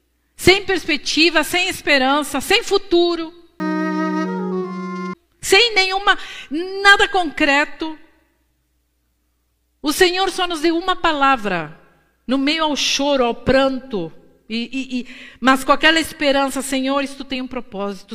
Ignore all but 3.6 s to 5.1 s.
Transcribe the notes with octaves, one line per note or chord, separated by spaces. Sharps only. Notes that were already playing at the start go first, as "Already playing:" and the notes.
Already playing: F#3 D#4
A#4
G#4
F#4
F#3 F4